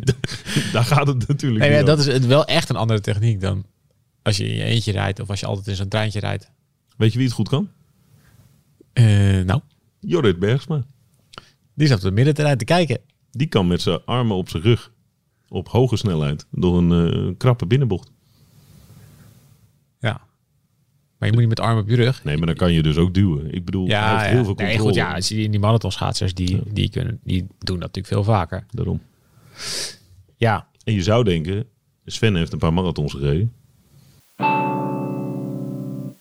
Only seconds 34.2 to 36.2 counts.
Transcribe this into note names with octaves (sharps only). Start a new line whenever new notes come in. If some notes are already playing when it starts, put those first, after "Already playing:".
C2 D3 F#3 A5